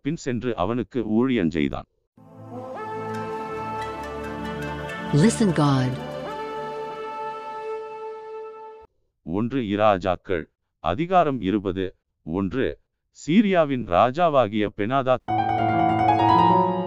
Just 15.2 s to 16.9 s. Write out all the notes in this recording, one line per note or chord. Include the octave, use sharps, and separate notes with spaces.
A2 F#5
G5
A2
F#5
A2 F5
F5
E3
F#5
A2 F5
F#5
A2 G#5
A2 A#5
B5
F3 A#5
F#3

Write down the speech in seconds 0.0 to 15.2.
பின் சென்று அவனுக்கு ஊழியஞ்செய்தான். Listen God. ஒன்று இராஜாக்கள் அதிகாரம் இருபது. ஒன்று சீரியாவின் ராஜாவாகிய பெனாதா